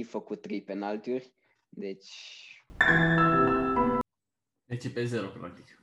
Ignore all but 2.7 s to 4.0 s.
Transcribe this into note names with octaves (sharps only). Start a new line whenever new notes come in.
A6
E3 G#6
E6
C3
E6
B3 B5